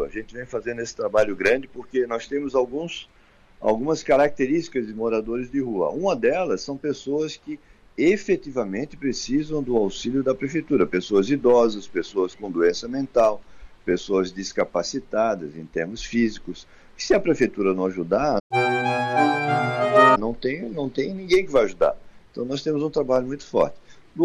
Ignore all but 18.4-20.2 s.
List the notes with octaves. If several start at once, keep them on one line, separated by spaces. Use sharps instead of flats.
B2 G5
B2
B2 G#5
B2
D3 G5
D3
B2 F5
B2
G#3 D#5
C3 D#5